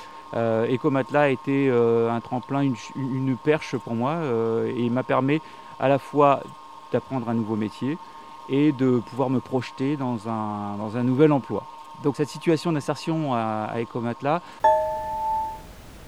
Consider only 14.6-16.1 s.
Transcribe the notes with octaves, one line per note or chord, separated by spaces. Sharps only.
D#5 A5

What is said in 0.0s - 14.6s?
Ecomatla a été un tremplin, une, perche pour moi et m'a permis à la fois d'apprendre un nouveau métier et de pouvoir me projeter dans un nouvel emploi. Donc cette situation d'insertion à, à Ecomatla